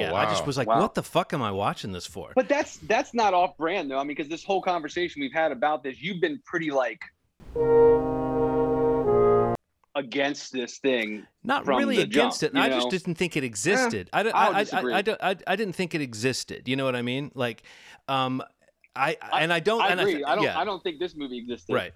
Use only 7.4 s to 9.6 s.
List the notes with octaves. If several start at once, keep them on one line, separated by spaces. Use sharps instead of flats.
C3 D#3 A#4
A#4
A#4
A#2 F3 G#4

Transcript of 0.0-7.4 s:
Yeah, I just was like, Wow. what the fuck am I watching this for? But that's that's not off brand though. I mean, because this whole conversation we've had about this, you've been pretty like